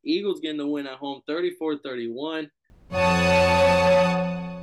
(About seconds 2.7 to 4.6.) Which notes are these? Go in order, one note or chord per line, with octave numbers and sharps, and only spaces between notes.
F2 C#5 F#5 A5 D#6